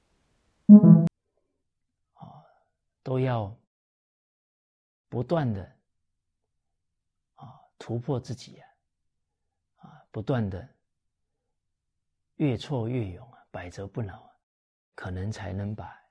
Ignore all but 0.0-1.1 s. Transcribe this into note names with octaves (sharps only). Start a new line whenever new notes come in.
G#3
E3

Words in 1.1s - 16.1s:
啊，都要不断的啊突破自己啊，啊，不断的越挫越勇啊，百折不挠啊，可能才能把